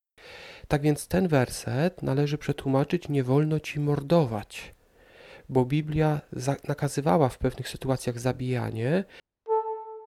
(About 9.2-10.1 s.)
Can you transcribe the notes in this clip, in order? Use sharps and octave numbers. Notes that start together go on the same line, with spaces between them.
A4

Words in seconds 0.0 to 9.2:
Tak więc ten werset należy przetłumaczyć nie wolno ci mordować bo Biblia nakazywała w pewnych sytuacjach zabijanie,